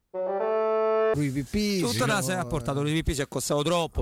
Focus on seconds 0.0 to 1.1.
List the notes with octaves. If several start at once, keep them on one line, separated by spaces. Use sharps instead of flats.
F#3
G3
A3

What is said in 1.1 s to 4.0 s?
Rui Pippi. Tutta la sera ha portato lui Pippi, si è costato troppo